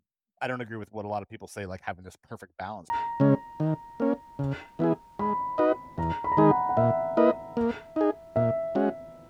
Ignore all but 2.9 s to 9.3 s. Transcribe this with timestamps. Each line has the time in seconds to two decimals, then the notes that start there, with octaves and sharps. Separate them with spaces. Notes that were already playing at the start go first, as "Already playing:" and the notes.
Already playing: A#5
3.20 C#3 G#3 C#4
3.60 D#3
4.00 A#3 C#4
4.39 C#3
4.79 E3 B3 E4 G#4
5.19 G#3 B5
5.58 D#4 F#4 B4 D#5
5.98 E2 A#5
6.24 B5
6.32 A#5
6.37 D#3 G#3 D#4 G#4 B5
6.50 F#5
6.69 F#5
6.77 A#2 E5
7.17 A#3 E4 B4 D#5
7.57 A#3
7.96 D#4 G#4
8.36 A#2 E5
8.75 G#3 C#4 F#4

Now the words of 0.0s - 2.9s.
I don't agree with what a lot of people say, like having this perfect balance,